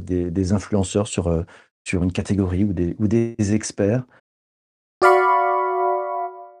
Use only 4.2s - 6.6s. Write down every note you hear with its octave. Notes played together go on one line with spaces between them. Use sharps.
F#4 D5 F5 B5 C#6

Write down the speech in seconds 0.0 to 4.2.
des, influenceurs sur, sur une catégorie ou des, ou des experts